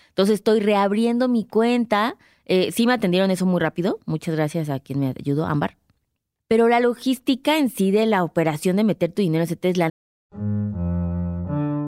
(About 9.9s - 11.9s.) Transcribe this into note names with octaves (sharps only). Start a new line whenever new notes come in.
G#2
F2
D3